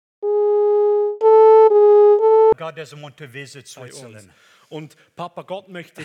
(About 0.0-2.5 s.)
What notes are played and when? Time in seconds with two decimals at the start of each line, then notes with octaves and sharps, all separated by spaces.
0.24 G#4
1.22 A4
1.71 G#4
2.20 A4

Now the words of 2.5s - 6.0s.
God doesn't want to visit. Switzerland. Und Papa Gott möchte